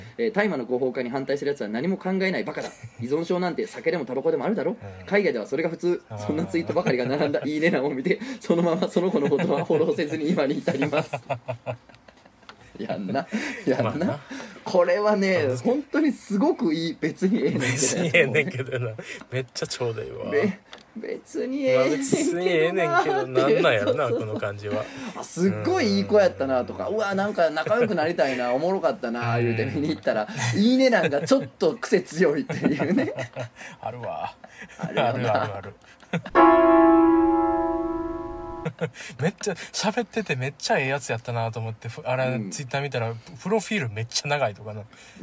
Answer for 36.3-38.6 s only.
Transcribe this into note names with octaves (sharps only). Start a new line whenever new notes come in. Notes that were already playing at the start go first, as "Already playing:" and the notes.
C#4 E4 F4 C#5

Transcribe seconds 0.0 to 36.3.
えー大麻の合法化に反対するやつは何も考えないバカだ。依存症なんて酒でもタバコでもあるだろ、うん。海外ではそれが普通。あー。そんなツイートばかりが並んだ。いいね欄を見て。そのままその子のことはフォローせずに今に至りますやんな。やんな、まあな。これはね本当にすごくいい別にええねんけど。別にええねんけどな。めっちゃちょうどいいわ。べ別にえまあえねん別にええねんけどなんなんやろなこの感じは。あすっごいいい子やったなとか。うわなんか仲良くなりたいなおもろかったな言うて見に行ったら「いいね」なんかちょっと癖強いっていうね。あるわ。あるあるあるある